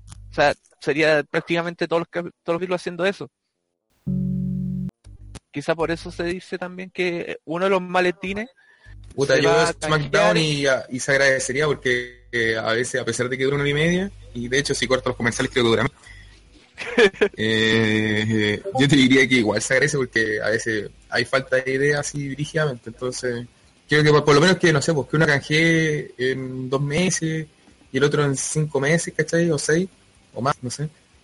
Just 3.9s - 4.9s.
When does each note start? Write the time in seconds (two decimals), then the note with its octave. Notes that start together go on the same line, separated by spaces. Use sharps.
4.07 C#2 C#3 F#3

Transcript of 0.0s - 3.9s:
O sea, sería prácticamente todos los, cap- todos los videos haciendo eso.